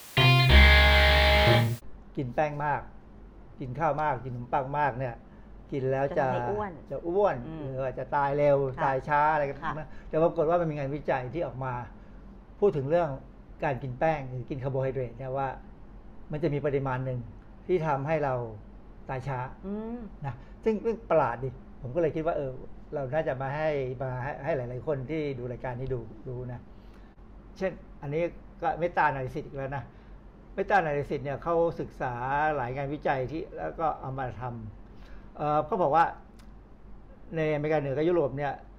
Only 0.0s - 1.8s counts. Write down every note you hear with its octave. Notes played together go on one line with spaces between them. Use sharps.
C3 F4
C#2 D#3 G#3
A#2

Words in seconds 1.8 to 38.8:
กินแป้งมากกินข้าวมาก กินขนมปังมากเนี่ยกินแล้วจะจะทำให้อ้วนจะอ้วนอืมหรือว่าจะตายเร็วค่ะตายช้าอะไรกันค่ะแต่ปรากฏว่ามันมีงานวิจัยที่ออกมาพูดถึงเรื่องการกินแป้งหรือกินคาร์โบไฮเดรตเนี่ยว่ามันจะมีปริมาณหนึ่งที่ทำให้เราตายช้าอืมนะซึ่งซึ่งประหลาดดิผมก็เลยคิดว่าเออเราน่าจะมาให้มาให้ให้หลาย ๆ คนที่ดูรายการนี้ดูรู้นะเช่นอันนี้ ก็ meta-analysis อีกแล้วนะ meta-analysis เนี่ยเขาศึกษา หลายงานวิจัยที่แล้วก็เอามาทำเอ่อเขาบอกว่าในอเมริกาเหนือกับยุโรปเนี่ย